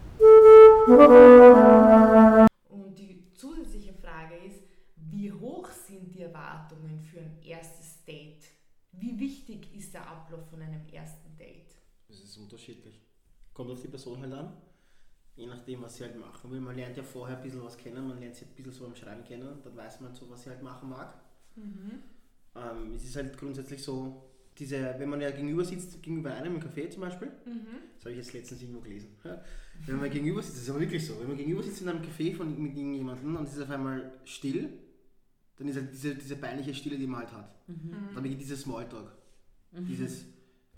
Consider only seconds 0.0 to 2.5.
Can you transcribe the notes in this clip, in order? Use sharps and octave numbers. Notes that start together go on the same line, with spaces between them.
A4
A4
B3
D4
B3
A3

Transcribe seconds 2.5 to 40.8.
Und die zusätzliche Frage ist, wie hoch sind die Erwartungen für ein erstes Date? Wie wichtig ist der Ablauf von einem ersten Date? Das ist unterschiedlich. Kommt auf die Person halt an. Je nachdem, was sie halt machen will. Man lernt ja vorher ein bisschen was kennen, man lernt sie ein bisschen so beim Schreiben kennen, dann weiß man so, was sie halt machen mag. Ähm, es ist halt grundsätzlich so, diese, wenn man ja gegenüber sitzt, gegenüber einem im Café zum Beispiel, das habe ich jetzt letztens irgendwo gelesen. Ja. Wenn man gegenüber sitzt, das ist aber wirklich so, wenn man gegenüber sitzt in einem Café von, mit irgendjemandem und es ist auf einmal still, dann ist halt diese, diese peinliche Stille, die man halt hat. Dann beginnt dieses Smalltalk. Dieses,